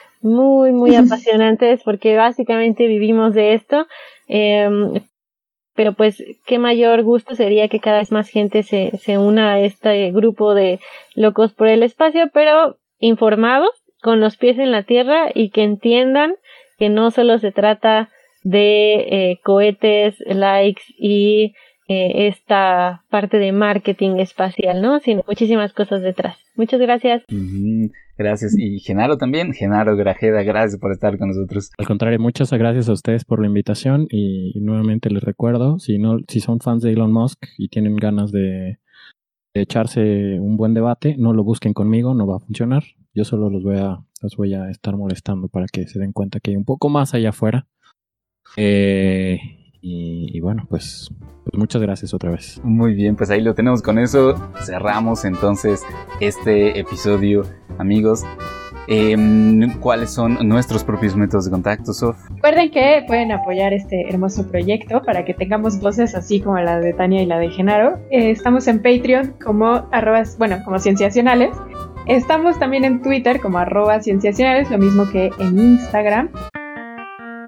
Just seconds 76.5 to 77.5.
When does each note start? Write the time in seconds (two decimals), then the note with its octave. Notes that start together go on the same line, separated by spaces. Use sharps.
76.55 D4
76.76 A#3
76.98 G4
77.19 A#3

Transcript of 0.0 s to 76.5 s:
muy, muy apasionantes porque básicamente vivimos de esto. Em, pero pues qué mayor gusto sería que cada vez más gente se, se una a este grupo de locos por el espacio, pero informados, con los pies en la tierra y que entiendan que no solo se trata de eh, cohetes, likes y eh, esta parte de marketing espacial, ¿no? Sino muchísimas cosas detrás. Muchas gracias. Gracias. Y Genaro también, Genaro Grajeda, gracias por estar con nosotros. Al contrario, muchas gracias a ustedes por la invitación y, nuevamente les recuerdo, si no, si son fans de Elon Musk y tienen ganas de, de echarse un buen debate, no lo busquen conmigo, no va a funcionar. Yo solo los voy a, los voy a estar molestando para que se den cuenta que hay un poco más allá afuera. Eh, y, bueno, pues, pues, muchas gracias otra vez. Muy bien, pues ahí lo tenemos con eso. Cerramos entonces este episodio, amigos. Em, ¿Cuáles son nuestros propios métodos de contacto, Sof? Recuerden que pueden apoyar este hermoso proyecto para que tengamos voces así como la de Tania y la de Genaro. Eh, estamos en Patreon como arrobas, bueno, como cienciacionales. Estamos también en Twitter como arroba cienciacionales, lo mismo que en Instagram.